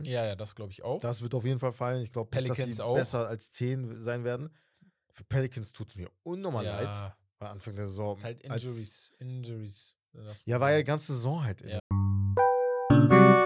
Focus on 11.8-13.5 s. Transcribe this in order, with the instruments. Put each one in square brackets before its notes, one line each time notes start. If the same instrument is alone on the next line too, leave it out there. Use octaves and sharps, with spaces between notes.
[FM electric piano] G2
B4 G5
A#2 C#3 D4
[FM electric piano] C3 F#3 G3 [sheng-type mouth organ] F#4 D5 C#6